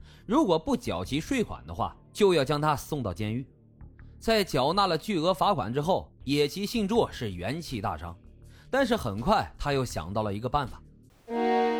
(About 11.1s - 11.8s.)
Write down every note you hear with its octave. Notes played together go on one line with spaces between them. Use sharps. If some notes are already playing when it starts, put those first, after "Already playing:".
A#3 D#4 F#4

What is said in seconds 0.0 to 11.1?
如果不缴齐税款的话，就要将他送到监狱。在缴纳了巨额罚款之后，野崎幸助是元气大伤，但是很快他又想到了一个办法，